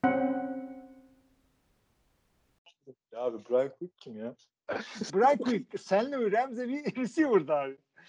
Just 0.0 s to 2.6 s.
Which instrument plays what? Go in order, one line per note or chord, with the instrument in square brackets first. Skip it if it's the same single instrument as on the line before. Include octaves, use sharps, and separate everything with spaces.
[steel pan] C4 C#4 F#5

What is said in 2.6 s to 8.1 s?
Ya abi Brian Cook kim ya? Brian Quick, Stanley Ramsey bir receiver'dı abi.